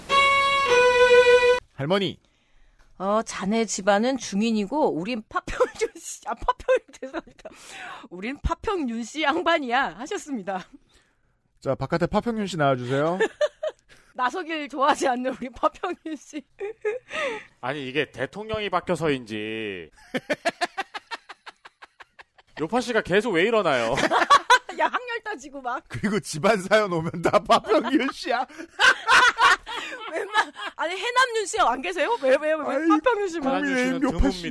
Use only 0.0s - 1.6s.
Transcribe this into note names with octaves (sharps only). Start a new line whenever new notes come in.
C#5
B4